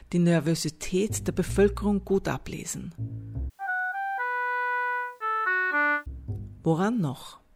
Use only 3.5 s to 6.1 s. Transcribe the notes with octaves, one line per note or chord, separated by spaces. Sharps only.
G5
F#5
G5
B4
A4
F#4
D4